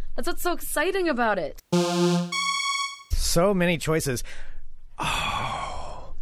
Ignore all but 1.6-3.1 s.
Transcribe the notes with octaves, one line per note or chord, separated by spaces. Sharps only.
F3
C#6